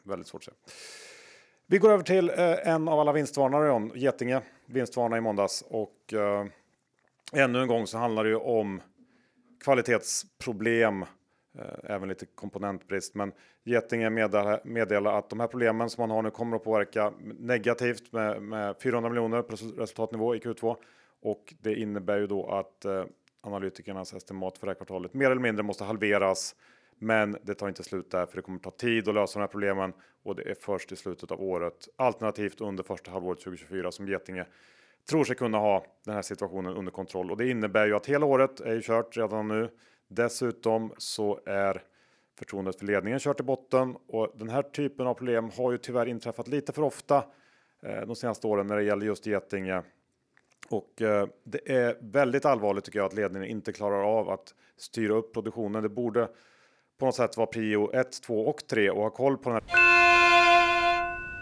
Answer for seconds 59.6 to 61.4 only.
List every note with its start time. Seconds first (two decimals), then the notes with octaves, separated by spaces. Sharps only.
59.74 F4 F5 F#6 E7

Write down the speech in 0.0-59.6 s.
Väldigt svårt att se. Vi går över till eh, en av alla vinstvarnare om Getinge vinstvarna i måndags och eh, ännu en gång så handlar det ju om kvalitetsproblem, eh, även lite komponentbrist. Men Getinge meddelar, meddelar, att de här problemen som man har nu kommer att påverka negativt med, med 400 miljoner på resultatnivå i Q2 och det innebär ju då att eh, analytikernas estimat för det här kvartalet mer eller mindre måste halveras. Men det tar inte slut där för det kommer ta tid att lösa de här problemen och det är först i slutet av året alternativt under första halvåret 2024 som Getinge tror sig kunna ha den här situationen under kontroll och det innebär ju att hela året är ju kört redan nu. Dessutom så är förtroendet för ledningen kört i botten och den här typen av problem har ju tyvärr inträffat lite för ofta eh, de senaste åren när det gäller just Getinge. Och eh, det är väldigt allvarligt tycker jag att ledningen inte klarar av att styra upp produktionen. Det borde på något sätt vara prio 1, 2 och 3 och ha koll på den här